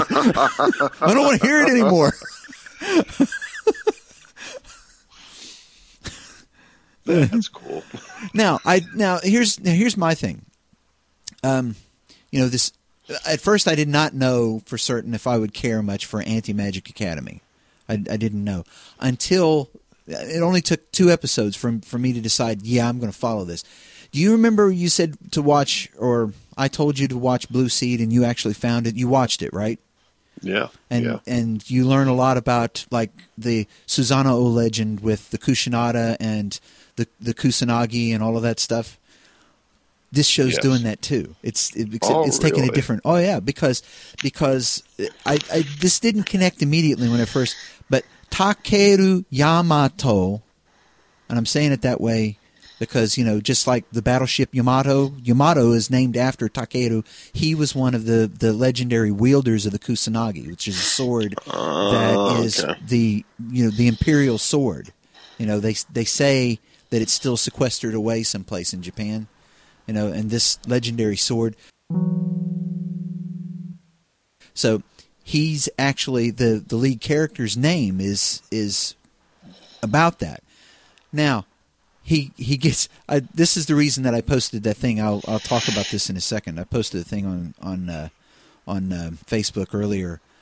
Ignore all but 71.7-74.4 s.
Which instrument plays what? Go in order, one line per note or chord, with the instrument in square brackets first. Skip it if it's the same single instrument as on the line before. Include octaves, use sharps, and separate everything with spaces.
[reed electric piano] E3 F#3